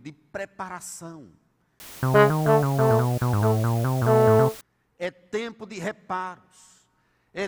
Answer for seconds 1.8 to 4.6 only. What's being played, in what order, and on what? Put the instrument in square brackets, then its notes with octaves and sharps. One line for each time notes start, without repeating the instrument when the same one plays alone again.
[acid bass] C3
[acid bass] C#3 [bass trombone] G#3
[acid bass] D#3
[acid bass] D3 [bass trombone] A3
[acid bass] C#3
[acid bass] C3 [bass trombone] A3
[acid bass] A#2
B2
B2
G#2
[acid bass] A2 [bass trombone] A3
[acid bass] A#2
C3
A#2
[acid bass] B2 [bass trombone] A3
[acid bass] A2
C3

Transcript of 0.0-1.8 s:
de preparação,